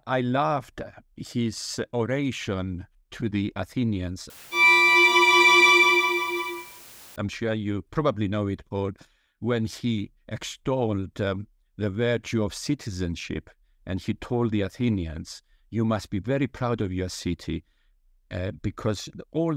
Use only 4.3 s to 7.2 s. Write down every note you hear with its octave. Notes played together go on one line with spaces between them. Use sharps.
F4 B5 D6